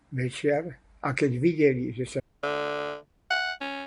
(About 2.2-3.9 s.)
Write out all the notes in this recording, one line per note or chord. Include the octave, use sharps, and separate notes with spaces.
D3
F#5
C#4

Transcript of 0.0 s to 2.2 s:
Mečiar a keď videli, že sa